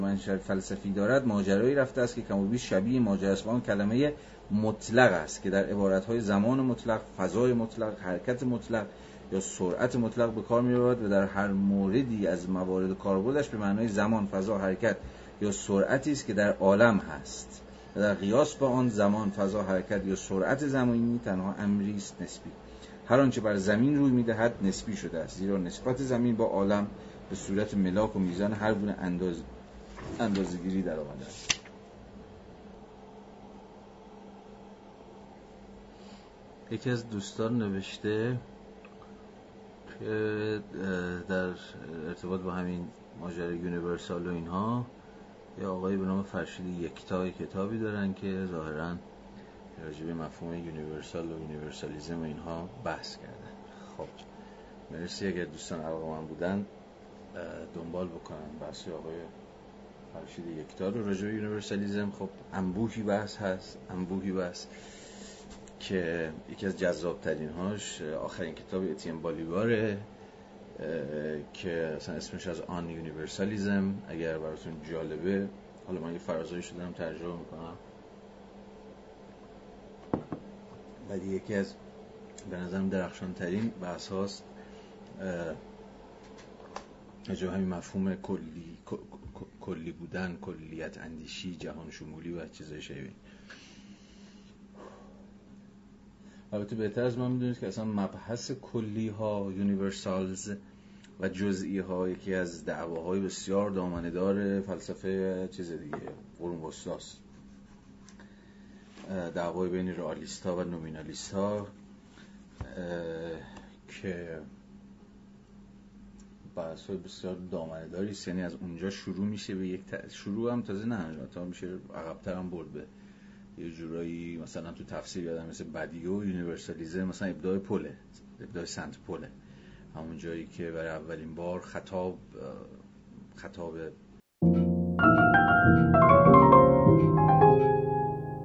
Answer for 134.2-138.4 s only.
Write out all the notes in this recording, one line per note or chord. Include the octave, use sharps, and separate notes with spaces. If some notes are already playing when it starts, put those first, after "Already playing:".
F2 E3 A#3
F6
A#1 G#2 E3 A#3 E5 E6
F5 F6
G5 G6
F5 F6
F1 E2 E3 A#3
E5 E6
C6
C#5 C#6
C#2 C3 F3 A#3 C#4 C#6
C6
A#5
C5 C6
G#1 G2 E3
G#5
G5
G#4 G#5
C3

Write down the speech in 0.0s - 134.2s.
منشأ فلسفی دارد ماجرایی رفته است که کم شبیه ماجرا است آن کلمه مطلق است که در عبارتهای زمان مطلق فضای مطلق حرکت مطلق یا سرعت مطلق به کار می و در هر موردی از موارد کاربردش به معنای زمان فضا حرکت یا سرعتی است که در عالم هست. و در قیاس با آن زمان فضا حرکت یا سرعت زمانی تنها امری است نسبی. هر آنچه بر زمین روی می‌دهد نسبی شده است زیرا نسبت زمین با عالم به صورت ملاک و میزان هر گونه انداز اندازه‌گیری در آمده است. یکی از دوستان نوشته که در ارتباط با همین ماجرای یونیورسال و اینها یه آقایی به نام فرشید یکتای کتابی دارن که ظاهرا راجع به مفهوم universal و universalism و اینها بحث کردن. خب مرسی اگر دوستان علاقه‌مند بودن دنبال بکنن بحث آقای فرشید یکتا رو راجع به universalism. خب انبوهی بحث هست انبوهی بحث که یکی از جذابترین هاش آخرین کتاب اتین بالیباره. که اصلا اسمش از On Universalism. اگر براتون جالبه حالا من یه فرازایی شدم ترجمه می‌کنم. ولی یکی از به نظرم درخشان ترین بحث هاست همین مفهوم کلی کلی بودن کلیت اندیشی جهان شمولی و چیزای شبیه البته بهتر از من می‌دونید که اصلا مبحث کلی ها universals و جزئی ها یکی از دعواهای بسیار دامنه دار فلسفه چیز دیگه قرون وسطاست. دعوای بین رئالیست ها و نومینالیست ها که بحث های بسیار دامنه داری یعنی از اونجا شروع میشه به یک شروع هم تازه نه تا میشه عقبتر هم برد به یه جورایی مثلا تو تفسیر یادم مثل بدیو و universalism مثلا ابداع پوله ابداع سنت پله همون جایی که برای اولین بار خطاب خطاب